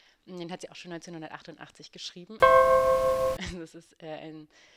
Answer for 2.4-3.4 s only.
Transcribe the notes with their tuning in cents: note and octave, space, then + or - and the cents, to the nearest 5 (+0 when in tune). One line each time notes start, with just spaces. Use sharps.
C5 +0 E5 +0 C#6 -35